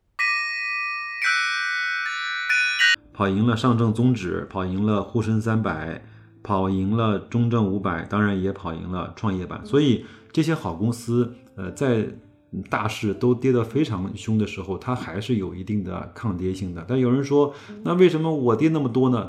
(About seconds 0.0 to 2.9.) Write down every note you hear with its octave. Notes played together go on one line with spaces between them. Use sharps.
D6 A#6 B6 D#7
E6 F#6 G6 B6 C#7 D7
A6
F#6 A6 D7 D#7
F#6 G6 A#6 B6 F7 F#7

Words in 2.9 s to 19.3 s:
跑赢了上证综指，跑赢了沪深三百，跑赢了中证五百，当然也跑赢了创业板。所以这些好公司，呃，在大势都跌得非常凶的时候，它还是有一定的抗跌性的。但有人说，那为什么我跌那么多呢？